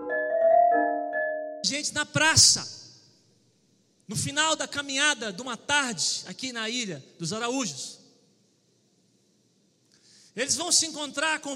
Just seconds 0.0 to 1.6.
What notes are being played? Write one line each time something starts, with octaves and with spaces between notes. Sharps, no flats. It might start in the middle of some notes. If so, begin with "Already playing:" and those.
Already playing: D4 F#4 B4
D#5
E5
E5
F5
D4 F4 A#4 D#5
D#5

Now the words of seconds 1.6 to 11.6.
gente na praça. No final da caminhada de uma tarde aqui na ilha dos Araújos. Eles vão se encontrar com